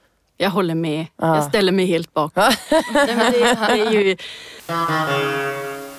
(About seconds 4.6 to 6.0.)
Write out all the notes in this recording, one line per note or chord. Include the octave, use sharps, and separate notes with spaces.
E3
D#3
C#3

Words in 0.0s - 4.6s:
Jag håller med. Ja. Jag ställer mig helt bakom. Nej, men det, är ju,